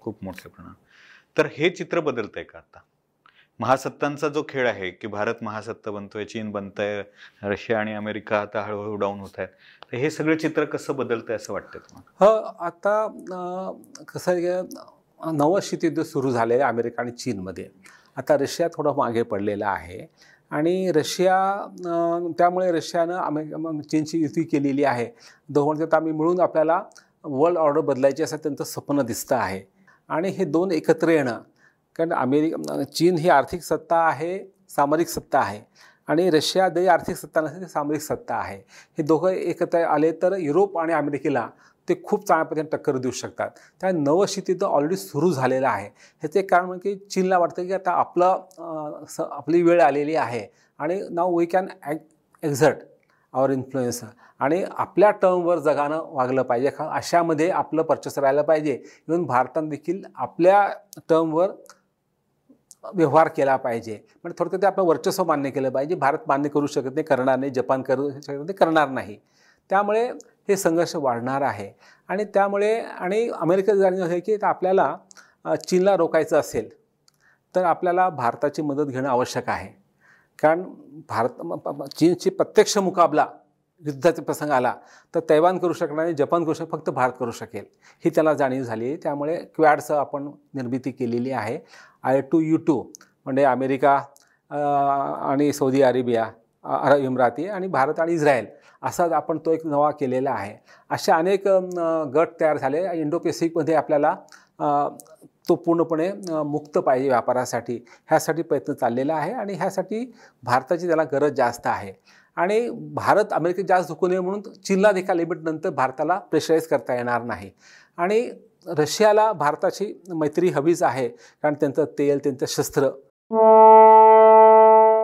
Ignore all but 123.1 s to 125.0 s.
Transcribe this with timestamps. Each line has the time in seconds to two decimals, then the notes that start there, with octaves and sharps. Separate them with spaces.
123.33 A3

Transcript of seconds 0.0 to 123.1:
खूप मोठ्या प्रमाणात. तर हे चित्र बदलतंय का आता? महासत्तांचा जो खेळ आहे की भारत महासत्ता बनतोय चीन बनतंय रशिया आणि अमेरिका आता हळूहळू डाऊन होत आहेत. तर हे सगळं चित्र कसं बदलतंय असं वाटतंय तुम्हाला? हो आता अं, कसं आहे नवं शीतयुद्ध सुरू झालेलं आहे अमेरिका आणि चीनमध्ये. आता रशिया थोडं मागे पडलेला आहे. आणि रशिया त्यामुळे रशियानं आम्ही चीनची युती केलेली आहे. दोघांच्यात आम्ही मिळून आपल्याला वर्ल्ड ऑर्डर बदलायची असं त्यांचं स्वप्न दिसतं आहे. आणि हे दोन एकत्र येणं कारण अमेरिका चीन ही आर्थिक सत्ता आहे सामरिक सत्ता आहे. आणि रशिया जरी आर्थिक सत्ता नसते ती सामरिक सत्ता आहे. हे दोघं एकत्र आले तर युरोप आणि अमेरिकेला ते खूप चांगल्या पद्धतीने टक्कर देऊ शकतात. त्या नवं शीतयुद्ध ऑलरेडी सुरू झालेलं आहे. ह्याचं एक कारण म्हणजे की चीनला वाटतं की आता आपलं स आपली वेळ आलेली आहे. आणि नाव we can exert our influence आणि आपल्या टर्मवर जगानं वागलं पाहिजे. का अशामध्ये आपलं पर्चेस राहिलं पाहिजे. इव्हन भारतात देखील आपल्या टर्मवर व्यवहार केला पाहिजे. म्हणजे थोडक्यात ते आपलं वर्चस्व मान्य केलं पाहिजे. भारत मान्य करू शकत नाही करणार नाही. जपान करू शकत नाही करणार नाही. त्यामुळे हे संघर्ष वाढणार आहे. आणि त्यामुळे आणि अमेरिकेचं जाणीव आहे की आपल्याला चीनला रोखायचं असेल तर आपल्याला भारताची मदत घेणं आवश्यक आहे. कारण भारत चीनची प्रत्यक्ष मुकाबला युद्धाचा प्रसंग आला तर तैवान करू शकणार नाही जपान करू शक फक्त भारत करू शकेल. ही त्याला जाणीव झाली. आहे त्यामुळे क्वॅडचं आपण निर्मिती केलेली आहे. आय टू यू टू म्हणजे अमेरिका आणि सौदी अरेबिया अरब इमराती आणि भारत आणि इस्रायल. असा आपण तो एक नवा केलेला आहे. असे अनेक गट तयार झाले. इंडो पेसिफिकमध्ये आपल्याला तो पूर्णपणे मुक्त पाहिजे व्यापारासाठी. ह्यासाठी प्रयत्न चाललेला आहे आणि ह्यासाठी भारताची त्याला गरज जास्त आहे. आणि भारत अमेरिकेत जास्त झुकू नये म्हणून चीनला देखील लिमिटनंतर भारताला प्रेशराईज करता येणार नाही. आणि रशियाला भारताची मैत्री हवीच आहे. कारण त्यांचं तेल त्यांचं शस्त्र